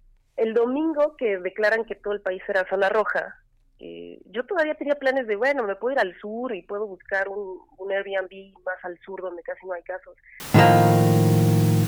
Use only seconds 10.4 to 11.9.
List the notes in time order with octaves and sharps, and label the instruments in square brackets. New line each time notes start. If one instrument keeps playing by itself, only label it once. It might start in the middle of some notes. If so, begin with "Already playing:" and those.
[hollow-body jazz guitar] A2 D#3 F3 A#3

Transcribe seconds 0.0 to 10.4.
El domingo que declaran que todo el país era zona roja, eh, yo todavía tenía planes de, bueno, me puedo ir al sur y puedo buscar un, un Airbnb más al sur donde casi no hay casos.